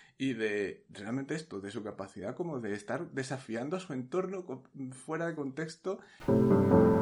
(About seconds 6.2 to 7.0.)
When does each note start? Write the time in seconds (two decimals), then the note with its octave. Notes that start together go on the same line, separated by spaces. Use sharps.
6.28 A2 C3
6.50 G2
6.71 F2 A2